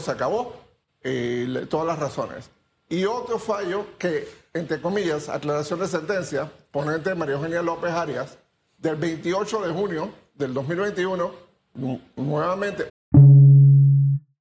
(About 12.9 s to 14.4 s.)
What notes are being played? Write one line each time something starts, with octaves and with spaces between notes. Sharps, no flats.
C#3 D4